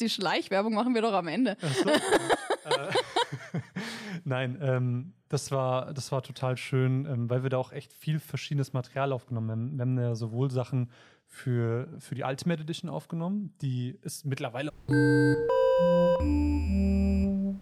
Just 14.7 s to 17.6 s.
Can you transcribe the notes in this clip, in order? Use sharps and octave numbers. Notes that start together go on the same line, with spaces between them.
C3 D4 A#4 G6
C5 B5
F3
D#2 D4
G3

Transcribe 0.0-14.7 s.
die Schleichwerbung machen wir doch am Ende. So. äh, Nein, ähm, das war, das war total schön, ähm, weil wir da auch echt viel verschiedenes Material aufgenommen haben. Wir haben ja sowohl Sachen für, für die Ultimate Edition aufgenommen, die es mittlerweile